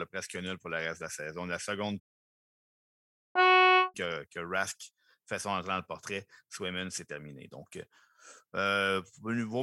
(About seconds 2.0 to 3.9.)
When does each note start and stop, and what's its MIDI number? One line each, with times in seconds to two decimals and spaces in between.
3.37 3.80 66